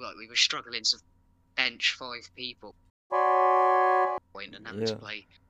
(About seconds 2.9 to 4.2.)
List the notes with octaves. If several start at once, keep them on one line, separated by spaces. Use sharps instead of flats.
F#4 C#5 D5 G#5 B5 C6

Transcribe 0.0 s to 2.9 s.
Like we were struggling to bench five people